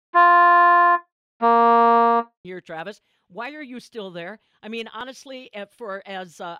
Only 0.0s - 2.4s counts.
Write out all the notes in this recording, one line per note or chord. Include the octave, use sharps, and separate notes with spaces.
F4
A#3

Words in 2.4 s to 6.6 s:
here, Travis. Why are you still there? I mean, honestly, for as uh,